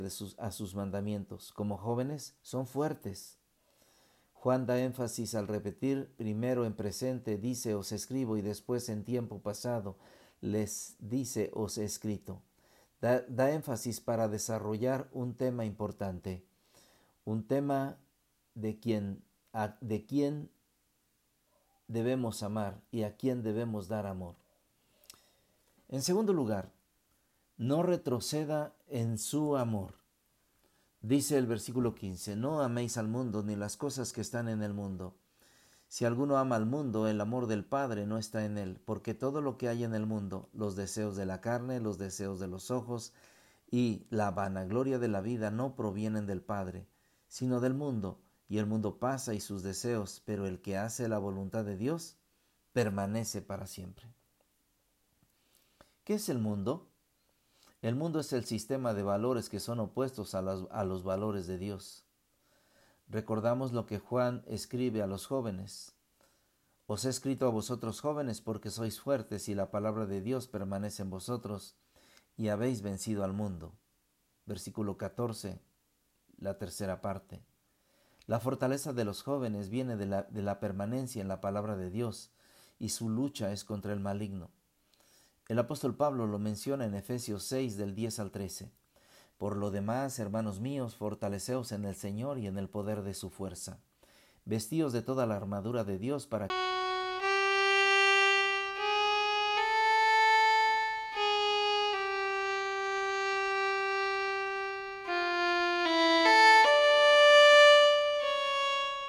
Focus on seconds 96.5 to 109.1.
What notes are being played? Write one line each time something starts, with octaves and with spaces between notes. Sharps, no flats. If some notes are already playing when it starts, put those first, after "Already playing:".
Already playing: F#4
G4
G#4
A4
G#4
G4
F4
E4
A4
D5
C#5